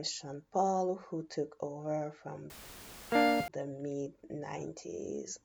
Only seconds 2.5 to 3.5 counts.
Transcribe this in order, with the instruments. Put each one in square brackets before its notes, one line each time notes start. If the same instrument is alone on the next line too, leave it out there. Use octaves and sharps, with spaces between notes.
[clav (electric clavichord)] A#3 D4 [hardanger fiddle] F5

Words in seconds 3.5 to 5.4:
the mid 90s